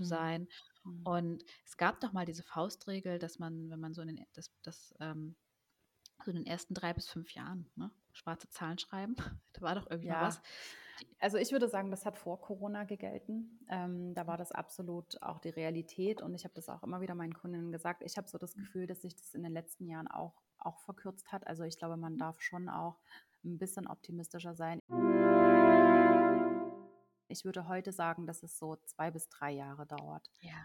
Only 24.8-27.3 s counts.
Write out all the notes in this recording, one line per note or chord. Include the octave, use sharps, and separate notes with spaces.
B2 G3 E4 F4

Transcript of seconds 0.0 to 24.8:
sein. Mhm. Und es gab doch mal diese Faustregel, dass man, wenn man so in den, das, das ähm, so in den ersten drei bis fünf Jahren, ne? Schwarze Zahlen schreiben. Da war doch irgendwie ja. was. Also ich würde sagen, das hat vor Corona gegelten. Ähm, da war das absolut auch die Realität und ich habe das auch immer wieder meinen Kundinnen gesagt. Ich habe so das mhm. Gefühl, dass sich das in den letzten Jahren auch, auch verkürzt hat. Also ich glaube, man darf schon auch ein bisschen optimistischer sein.